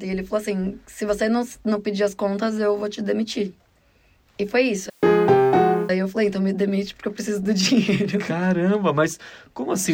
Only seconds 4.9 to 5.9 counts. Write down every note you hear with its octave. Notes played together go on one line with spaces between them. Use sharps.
F3 G#3 G#4
C3 G4
F3 G#3 F#4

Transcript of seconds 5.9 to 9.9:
Aí eu falei, então me demite porque eu preciso do dinheiro. Caramba, mas como assim?